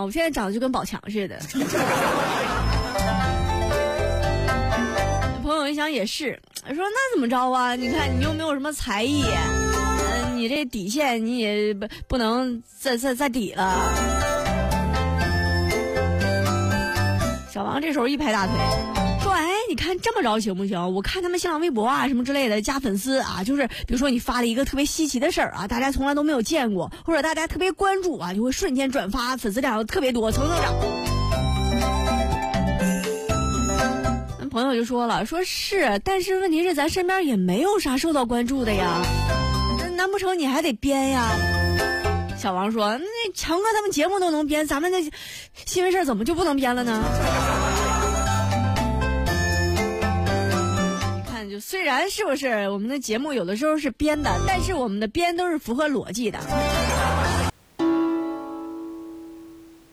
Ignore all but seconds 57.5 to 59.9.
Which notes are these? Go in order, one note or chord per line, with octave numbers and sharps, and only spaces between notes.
C#4 E4 A4 D5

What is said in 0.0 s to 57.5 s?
我现在长得就跟宝强似的。”一想也是，说那怎么着啊？你看你又没有什么才艺。嗯你这底线你也不不能再再再底了。小王这时候一拍大腿，说：“哎，你看这么着行不行？我看他们新浪微博啊什么之类的加粉丝啊，就是比如说你发了一个特别稀奇的事儿啊，大家从来都没有见过，或者大家特别关注啊，就会瞬间转发，粉丝量特别多，蹭蹭涨。”朋友就说了：“说是，但是问题是咱身边也没有啥受到关注的呀。”难不成你还得编呀？小王说：“那强哥他们节目都能编，咱们那新闻事怎么就不能编了呢？”你看，就虽然是不是我们的节目有的时候是编的，但是我们的编都是符合逻辑的，